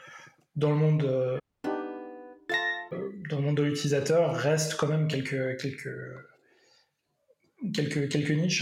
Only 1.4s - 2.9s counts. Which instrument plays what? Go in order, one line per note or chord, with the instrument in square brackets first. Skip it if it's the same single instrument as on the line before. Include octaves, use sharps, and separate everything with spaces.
[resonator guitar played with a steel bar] B3 [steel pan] D4 D#4 G4
[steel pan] F4 [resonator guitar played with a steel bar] A4 F5 A5 [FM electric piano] A6 A#6